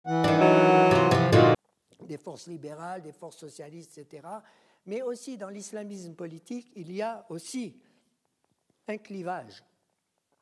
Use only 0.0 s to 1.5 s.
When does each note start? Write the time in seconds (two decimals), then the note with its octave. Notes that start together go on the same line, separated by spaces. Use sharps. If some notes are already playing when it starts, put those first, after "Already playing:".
0.07 E3 F#5
0.24 D#3 D4
0.41 F#3
0.91 C3 F4
1.11 C3 F3
1.33 A#2 D3 D#4 F4 F#4